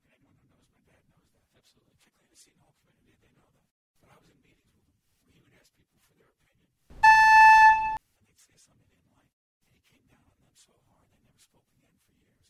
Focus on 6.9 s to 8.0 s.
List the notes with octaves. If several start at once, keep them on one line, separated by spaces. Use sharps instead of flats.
A5